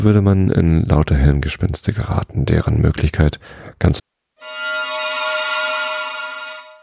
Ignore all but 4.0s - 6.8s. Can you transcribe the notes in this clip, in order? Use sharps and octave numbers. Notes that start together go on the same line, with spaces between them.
D#5 A5 B5 C#6 D#6 F6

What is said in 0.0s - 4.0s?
würde man in lauter Hirngespinste geraten, deren Möglichkeit ganz